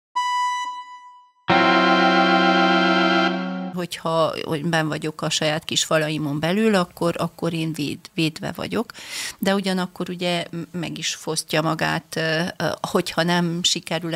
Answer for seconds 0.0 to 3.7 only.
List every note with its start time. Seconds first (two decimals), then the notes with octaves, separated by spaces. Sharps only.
0.16 B5
1.50 F#3 C4 E4 F4 G5